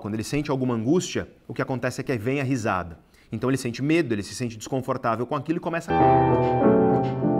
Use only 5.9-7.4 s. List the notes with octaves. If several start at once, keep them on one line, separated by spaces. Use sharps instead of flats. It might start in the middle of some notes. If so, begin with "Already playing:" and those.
Already playing: E2 G5 A5
C3 E3
B2
F#3 A3 C#4
C3
F3 A3 D4